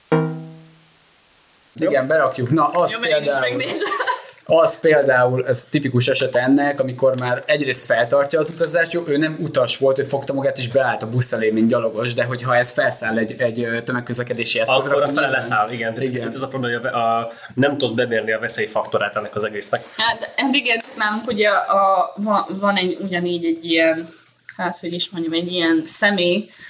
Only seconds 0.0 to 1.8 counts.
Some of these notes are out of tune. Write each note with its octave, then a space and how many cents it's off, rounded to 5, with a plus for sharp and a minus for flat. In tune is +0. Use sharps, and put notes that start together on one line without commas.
E3 -45 C4 -35 A#4 +0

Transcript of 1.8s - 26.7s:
Jó? igen, berakjuk. Na, az Jó, mert én is például... megnézem. Az például, ez tipikus eset ennek, amikor már egyrészt feltartja az utazást, jó, ő nem utas volt, ő fogta magát és beállt a busz elé, mint gyalogos, de hogyha ez felszáll egy, egy tömegközlekedési eszközre, Akkor a fele leszáll, igen. igen. igen. Ez a probléma, hogy a, a, nem tudod bemérni a veszélyfaktorát ennek az egésznek. Hát, hát igen, nálunk ugye a, van, van egy, ugyanígy egy ilyen, hát hogy is mondjam, egy ilyen személy,